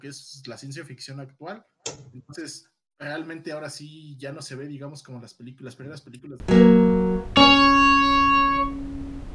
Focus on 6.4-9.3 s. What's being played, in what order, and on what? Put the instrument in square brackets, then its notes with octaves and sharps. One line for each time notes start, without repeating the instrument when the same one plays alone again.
[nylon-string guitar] F#3 A#3
[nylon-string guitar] C#4 [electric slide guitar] C#5